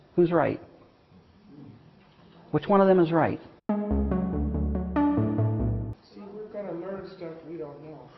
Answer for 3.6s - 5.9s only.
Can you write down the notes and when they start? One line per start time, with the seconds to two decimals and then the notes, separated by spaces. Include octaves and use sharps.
3.69 G#3
3.91 C#2
4.11 F#3
4.33 D2
4.54 D2
4.75 F#3
4.96 D4
5.17 A2
5.38 A2
5.59 B1